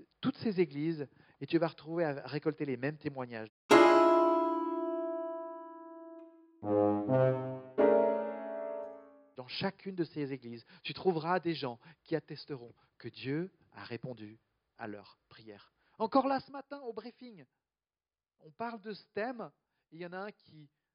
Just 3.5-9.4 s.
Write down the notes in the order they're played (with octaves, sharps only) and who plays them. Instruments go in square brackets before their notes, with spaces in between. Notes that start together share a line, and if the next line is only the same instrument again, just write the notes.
[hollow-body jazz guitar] D4 E4 F4 G#4 D#5
[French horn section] G#2
C3
[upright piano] A3 C#4 D4 G#4 A#4 E5